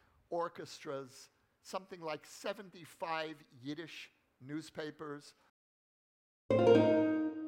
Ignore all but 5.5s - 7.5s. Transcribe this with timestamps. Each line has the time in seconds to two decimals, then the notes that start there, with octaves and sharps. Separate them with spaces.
6.50 C5
6.59 F4
6.67 A#4
6.75 D#4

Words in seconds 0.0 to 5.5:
orchestras. Something like 75 Yiddish newspapers